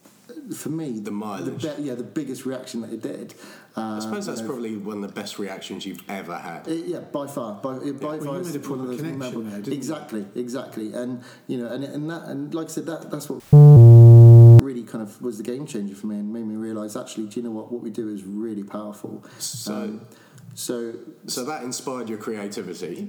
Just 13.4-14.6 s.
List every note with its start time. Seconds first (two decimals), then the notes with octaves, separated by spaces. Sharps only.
13.53 D3
13.76 A#2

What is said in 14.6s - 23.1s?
really kind of was the game changer for me, and made me realise actually, do you know what? What we do is really powerful. So- Um, so So that inspired your creativity.